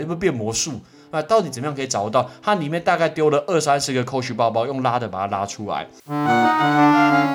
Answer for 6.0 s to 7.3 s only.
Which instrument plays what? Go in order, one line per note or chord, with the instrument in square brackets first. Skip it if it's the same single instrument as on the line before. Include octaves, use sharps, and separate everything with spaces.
[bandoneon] D3
[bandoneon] A#2 [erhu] F#5
[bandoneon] D#4
[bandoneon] D3 [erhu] F#5
[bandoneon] D4
[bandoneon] D3 [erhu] F5
[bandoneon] C#4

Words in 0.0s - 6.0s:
又不变魔术啊？到底怎么样可以找得到？它里面大概丢了二三十个 Coach 包包，用拉的把它拉出来。